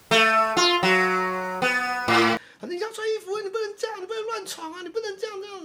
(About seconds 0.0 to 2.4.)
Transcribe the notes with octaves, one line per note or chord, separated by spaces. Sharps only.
A3
F4
F#3
B3
A2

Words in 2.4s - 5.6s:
他说你要穿衣服，你不能这样，你不能乱闯啊，你不能这样这样。